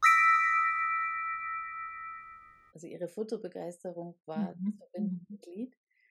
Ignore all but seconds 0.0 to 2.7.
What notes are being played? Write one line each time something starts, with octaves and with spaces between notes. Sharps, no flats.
D#6 E6 A#6 B6 D7